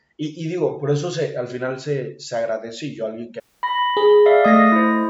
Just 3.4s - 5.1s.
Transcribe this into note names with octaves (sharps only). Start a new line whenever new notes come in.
B5 A#6
G#4
D5 E5 F5
A3 D#5 D#6 A#6
E4 C5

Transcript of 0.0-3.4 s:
Y, y digo, por eso se, al final se, se agradece y yo alguien que